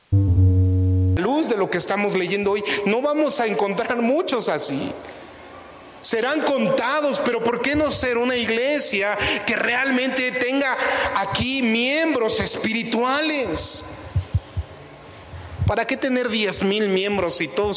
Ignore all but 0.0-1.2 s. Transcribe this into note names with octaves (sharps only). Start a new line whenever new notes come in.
G2
F2
F#2